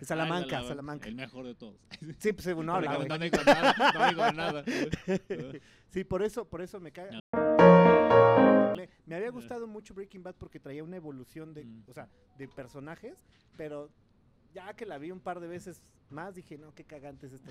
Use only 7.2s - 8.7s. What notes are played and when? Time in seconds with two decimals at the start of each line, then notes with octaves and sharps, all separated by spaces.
7.33 A#3 D#4
7.59 F3 A#4 C#5
7.85 A#3 D#4
8.10 A#2 A#4 C#5
8.36 G#3 C4 D#4